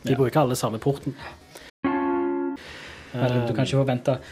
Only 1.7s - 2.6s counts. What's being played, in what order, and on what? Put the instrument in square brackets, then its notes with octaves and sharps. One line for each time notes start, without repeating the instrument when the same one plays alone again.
[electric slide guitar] C#4 F4 F#5 A5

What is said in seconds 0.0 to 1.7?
De Ja. bruker alle samme porten.